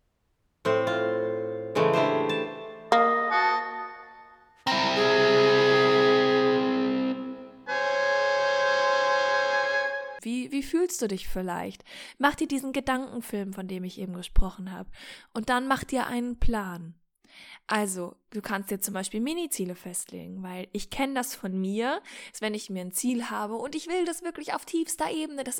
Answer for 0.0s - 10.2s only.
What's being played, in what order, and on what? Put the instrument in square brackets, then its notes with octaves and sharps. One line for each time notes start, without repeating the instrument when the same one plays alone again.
[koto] A2 C4 C5
F4
C#3 E3 G#3 A3
D4 E4 G4 C5
A5
[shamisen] A#3 [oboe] D#5
[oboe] F#4 [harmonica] A5 D#6
[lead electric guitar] C4 E4 [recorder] A#5
[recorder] G#4
[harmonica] C5 C#5 G#5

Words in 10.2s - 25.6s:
Wie, wie fühlst du dich vielleicht? Mach dir diesen Gedankenfilm, von dem ich eben gesprochen habe. Und dann mach dir einen Plan. Also, du kannst dir zum Beispiel Mini-Ziele festlegen, weil ich kenne das von mir, ist, wenn ich mir ein Ziel habe und ich will das wirklich auf tiefster Ebene, das